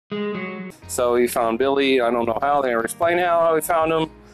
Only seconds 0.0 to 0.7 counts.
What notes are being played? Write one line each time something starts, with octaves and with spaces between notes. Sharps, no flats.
G#3
F#3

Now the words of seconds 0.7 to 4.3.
So he found Billy. I don't know how they never explain how, he found him,